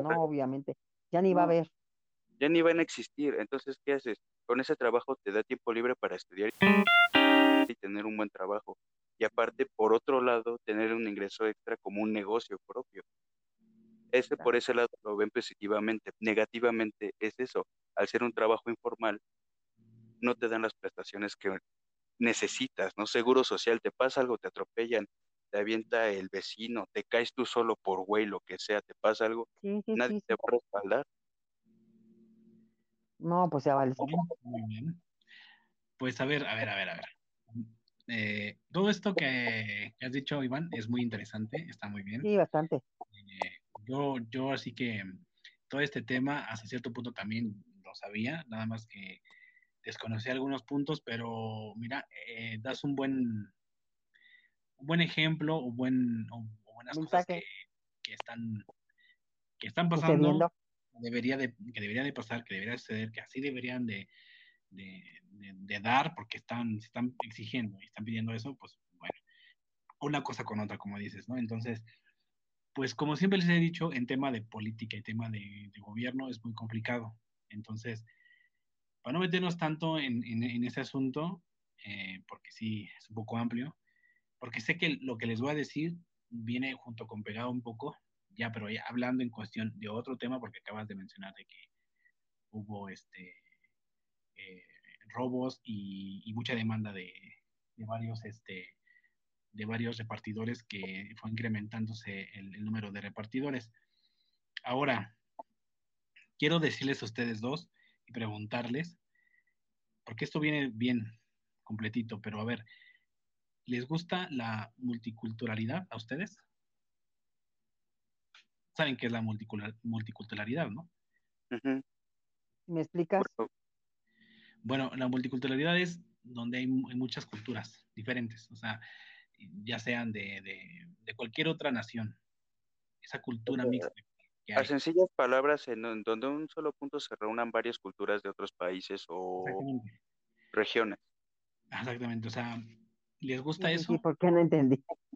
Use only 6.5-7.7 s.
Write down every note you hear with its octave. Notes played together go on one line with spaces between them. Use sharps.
G3 G#3
F5
C#4 D#4 G4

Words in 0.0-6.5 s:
¿no? Obviamente. Ya ni va a haber. Ya ni van a existir. Entonces, ¿qué haces? Con ese trabajo te da tiempo libre para estudiar